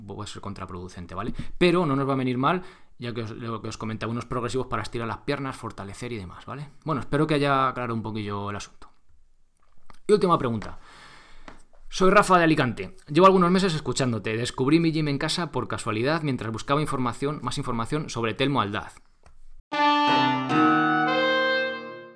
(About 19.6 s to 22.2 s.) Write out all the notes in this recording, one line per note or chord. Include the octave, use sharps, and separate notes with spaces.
D4 A5
C3 C5 A#5
A#2 D#3 F#5
C5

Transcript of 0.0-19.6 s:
puede ser contraproducente, ¿vale? Pero no nos va a venir mal, ya que os, que os comentaba, unos progresivos para estirar las piernas, fortalecer y demás, ¿vale? Bueno, espero que haya aclarado un poquillo el asunto. Y última pregunta. Soy Rafa de Alicante. Llevo algunos meses escuchándote. Descubrí mi gym en casa por casualidad mientras buscaba información, más información sobre Telmo Aldaz.